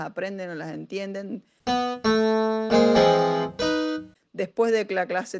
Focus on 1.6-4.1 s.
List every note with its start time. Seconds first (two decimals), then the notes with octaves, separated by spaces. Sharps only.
1.67 B3
2.05 A3
2.70 A#2 G#3 C5
2.95 E3 F3 G#3 C4
3.59 D#4 B4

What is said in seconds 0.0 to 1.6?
aprenden o las entienden